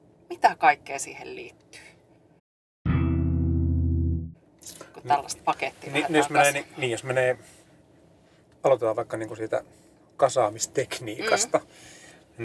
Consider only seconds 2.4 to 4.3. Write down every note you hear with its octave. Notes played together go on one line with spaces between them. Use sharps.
E2 C3 E3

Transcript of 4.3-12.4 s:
kun no, tällaista pakettia niin, jos menee, niin, niin, jos menee, aloitetaan vaikka niin kuin siitä kasaamistekniikasta, mm.